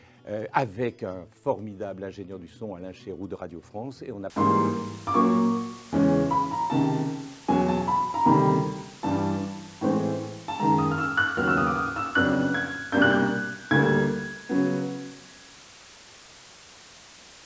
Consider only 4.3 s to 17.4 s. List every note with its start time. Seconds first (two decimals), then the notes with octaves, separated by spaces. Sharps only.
4.36 G#2 E3 G3 A#3 C6
5.07 D6
5.14 A#2 F#3 A#3 C#6
5.92 E2 C#3 E3 G#3 C#4
6.31 B5
6.51 A#5
6.70 C#2 C3 D#3 A5
7.48 E2 B2 F#3 G#5
7.68 A5
7.87 B5
8.14 A#5
8.26 D2 C3 D#3 G3 B5
9.03 G2 E3 G3 A5
9.81 A2 E3 G#3 C4 E4
10.48 A5
10.60 F#2 D#3 G#3 A#5
10.78 D#6
10.91 F6
10.98 E6
11.17 F#6
11.37 D#2 C#3 F#3 B3 F6
11.48 E6
11.57 D#6
11.66 D6
11.76 D#6
11.96 E6
12.15 F2 C#3 F#3 B3 D4 F#6
12.54 G#6
12.92 C2 B2 G3 A#3 D4 G6
13.02 F#6
13.11 G6
13.71 D2 D3 G3 A#3 G#6
14.49 C#3 F#3 B3